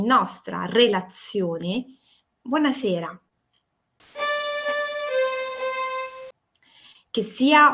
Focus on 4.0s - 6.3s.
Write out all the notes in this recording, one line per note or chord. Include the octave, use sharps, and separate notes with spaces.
D5
D5
C5
C5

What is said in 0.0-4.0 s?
nostra relazione, buonasera,